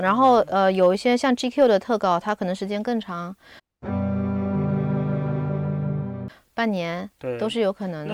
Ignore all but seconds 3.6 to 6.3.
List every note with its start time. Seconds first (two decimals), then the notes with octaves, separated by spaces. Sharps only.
3.83 F#2 B2 G3
4.55 D3